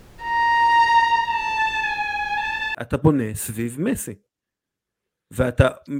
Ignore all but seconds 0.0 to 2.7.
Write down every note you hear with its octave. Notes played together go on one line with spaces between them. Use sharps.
A#5
A5
G#5
A5